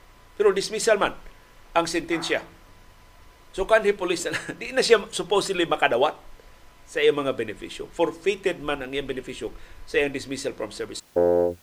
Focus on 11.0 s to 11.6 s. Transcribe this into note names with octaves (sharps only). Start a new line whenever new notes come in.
F2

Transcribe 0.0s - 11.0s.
Pero dismissal man ang sentensya. So kanhi police na, di na siya supposedly makadawat sa iyang mga benepisyo. Forfeited man ang iyang benepisyo sa iyang dismissal from service.